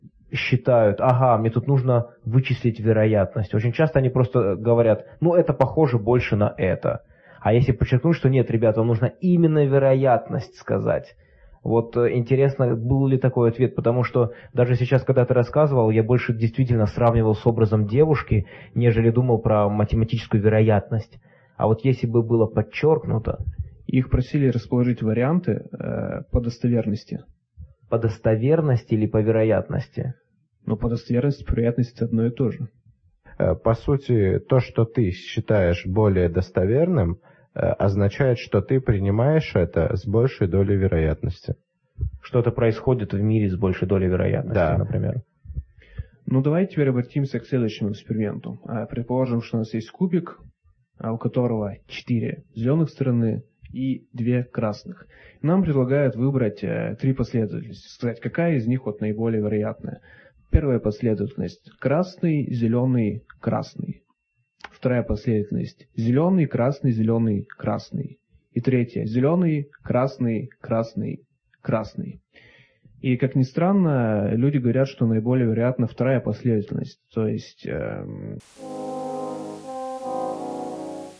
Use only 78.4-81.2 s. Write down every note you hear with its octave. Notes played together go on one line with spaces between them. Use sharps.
G#2 D#3 G#3 B3 C4
C4
G#2 D#3 F#3 B3 C4
B3 C#4
C#4 D#4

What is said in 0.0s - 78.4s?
считают, ага, мне тут нужно вычислить вероятность. Очень часто они просто говорят, ну это похоже больше на это. А если подчеркнуть, что нет, ребята, вам нужно именно вероятность сказать. Вот э, интересно, был ли такой ответ, потому что даже сейчас, когда ты рассказывал, я больше действительно сравнивал с образом девушки, нежели думал про математическую вероятность. А вот если бы было подчеркнуто... Их просили расположить варианты э, по достоверности. По достоверности или по вероятности? Но по достоверности, по вероятности это одно и то же. Э, по сути, то, что ты считаешь более достоверным, э, означает, что ты принимаешь это с большей долей вероятности. Что-то происходит в мире с большей долей вероятности, да. например. Ну, давайте теперь обратимся к следующему эксперименту. А, предположим, что у нас есть кубик, а, у которого четыре зеленых стороны и две красных. Нам предлагают выбрать э, три последовательности, сказать, какая из них вот наиболее вероятная. Первая последовательность– красный, зеленый, красный. Вторая последовательность– зеленый, красный, зеленый, красный. И третья– зеленый, красный, красный, красный. И, как ни странно, люди говорят, что наиболее вероятна вторая последовательность, то есть э,